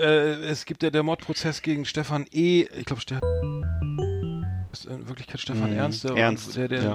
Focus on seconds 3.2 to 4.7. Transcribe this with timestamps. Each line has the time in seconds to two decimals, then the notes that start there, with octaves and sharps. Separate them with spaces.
3.22 E2 B4
3.43 D3
3.63 E2
3.82 D3
3.98 F#4
4.02 F#2 G4
4.23 E3
4.43 F#2